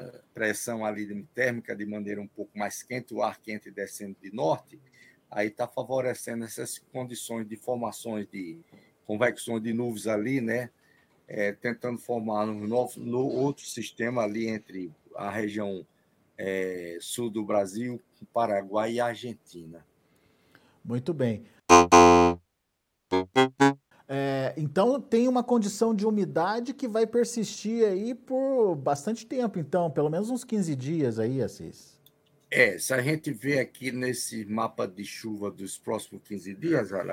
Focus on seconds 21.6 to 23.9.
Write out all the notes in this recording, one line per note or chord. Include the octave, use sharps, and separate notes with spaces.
F2
F2
F#2
C3
C#3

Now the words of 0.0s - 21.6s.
pressão ali térmica de maneira um pouco mais quente, o ar quente descendo de norte, aí está favorecendo essas condições de formações de convecções de nuvens ali, né? É, tentando formar um novo, no outro sistema ali entre a região é, sul do Brasil, Paraguai e Argentina. Muito bem.